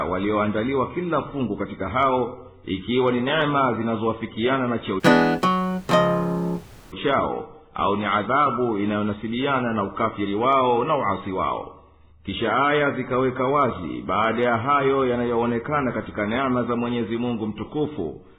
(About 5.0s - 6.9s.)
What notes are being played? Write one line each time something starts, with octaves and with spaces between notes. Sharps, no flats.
E3 G#3 B3 D4
F#3
C#2 F3 D#5